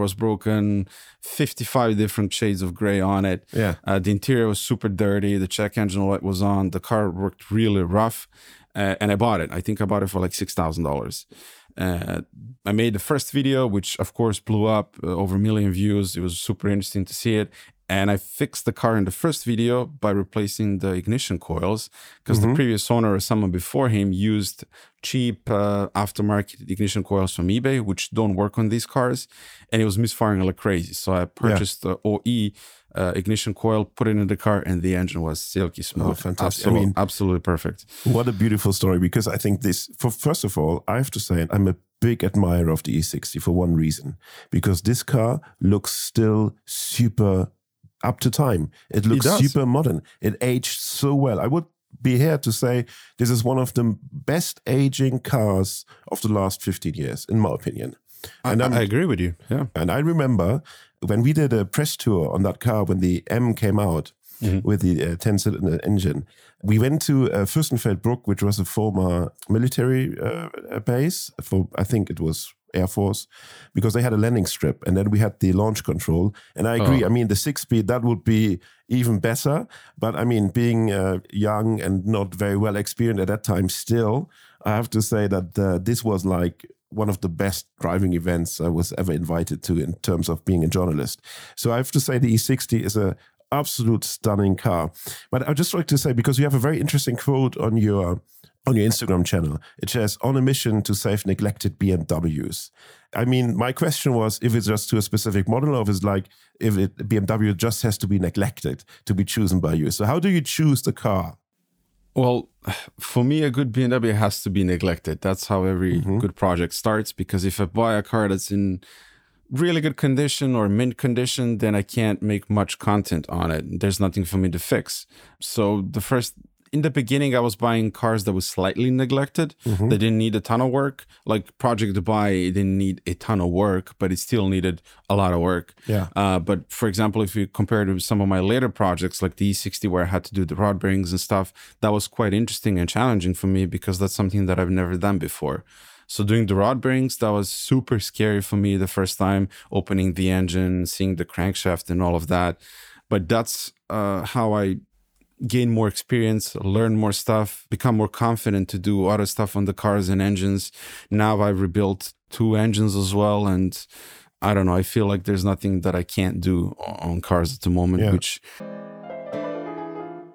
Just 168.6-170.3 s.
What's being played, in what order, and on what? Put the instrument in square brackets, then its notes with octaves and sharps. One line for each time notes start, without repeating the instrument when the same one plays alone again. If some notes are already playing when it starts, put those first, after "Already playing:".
Already playing: [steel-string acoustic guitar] E3 G#3 C4 [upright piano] D5
[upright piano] F5
C5 E5
D5
[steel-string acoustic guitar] E3 A3 D4 [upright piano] C5 E5
[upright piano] B4 D5
F4 A4
E4 G#4
E4 G#4
G#4
F4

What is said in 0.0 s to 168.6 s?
was broken, fifty-five different shades of gray on it. Yeah. Uh, the interior was super dirty. The check engine light was on. The car worked really rough, uh, and I bought it. I think I bought it for like six thousand dollars. Uh, I made the first video, which of course blew up uh, over a million views. It was super interesting to see it. And I fixed the car in the first video by replacing the ignition coils because the previous owner or someone before him used cheap uh, aftermarket ignition coils from eBay, which don't work on these cars. And it was misfiring like crazy. So I purchased the OE uh, ignition coil, put it in the car, and the engine was silky smooth. Oh, fantastic. I mean- absolutely perfect. What a beautiful story because I think this for first of all, I have to say I'm big admirer of the E60 for one reason. Because this car looks still super up to time. It looks does. super modern. It aged so well. I would be here to say this is one of the best aging cars of the last 15 years, in my opinion. And I'm I agree with you. Yeah. and I remember when we did a press tour on that car when the M came out with the uh, 10 cylinder engine, we went to uh, Fürstenfeldbruck, which was a former military uh, uh, base for, I think it was Air Force, because they had a landing strip and then we had the launch control. And I agree, I mean, the six speed, that would be even better. But I mean, being uh, young and not very well experienced at that time, still, I have to say that uh, this was like one of the best driving events I was ever invited to in terms of being a journalist. So I have to say the E60 is a absolute stunning car. But I'd just like to say because you have a very interesting quote on your on your Instagram channel. It says on a mission to save neglected BMWs. I mean, my question was if it's just to a specific model or if it's like if it, BMW just has to be neglected to be chosen by you. So how do you choose the car? Well, for me, a good BMW has to be neglected. That's how every mm-hmm. good project starts. Because if I buy a car that's in really good condition or mint condition, then I can't make much content on it. There's nothing for me to fix. So the first in the beginning, I was buying cars that was slightly neglected. They didn't need a ton of work. Like Project Dubai, it didn't need a ton of work, but it still needed a lot of work. Yeah. Uh, but for example, if you compare it to some of my later projects, like the E60, where I had to do the rod bearings and stuff, that was quite interesting and challenging for me because that's something that I've never done before. So doing the rod bearings, that was super scary for me the first time, opening the engine, seeing the crankshaft and all of that. But that's uh, how I gain more experience, learn more stuff, become more confident to do other stuff on the cars and engines. Now I've rebuilt two engines as well. And I don't know, I feel like there's nothing that I can't do on cars at the moment, Yeah. which